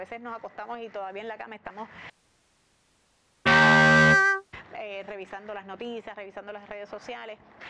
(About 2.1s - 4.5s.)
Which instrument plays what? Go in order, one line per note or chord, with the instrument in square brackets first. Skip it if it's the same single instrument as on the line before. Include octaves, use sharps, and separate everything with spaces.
[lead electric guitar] D#2 [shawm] G4